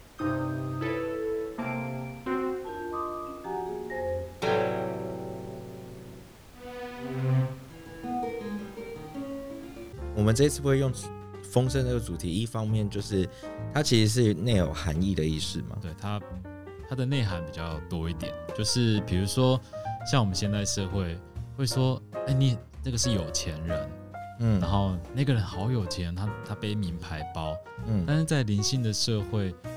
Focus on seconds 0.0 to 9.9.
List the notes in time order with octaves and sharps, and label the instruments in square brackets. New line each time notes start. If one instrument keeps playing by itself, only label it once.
[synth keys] G2 C3 D#4 D#6 G6
E4 A4 B4 C#5
C3 A#3 A5 D7
C4 F#4 C5
[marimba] E2 D4 F4 A#4 A5
D#5 C6 D6 D#6
C#4
F3 F#4 G4 F#5 G#5 A#5
A#3 G#4
F2 C5 G#5 A#6
[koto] A2 C3 E3 F#3 G3
[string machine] B3
C3
[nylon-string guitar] E3
E3
B3
A#4
G#3
G3
A#4
D#3
C#4
E4
F4
D5